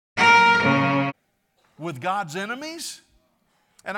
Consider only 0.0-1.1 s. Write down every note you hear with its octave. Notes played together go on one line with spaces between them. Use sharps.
A#4
C#3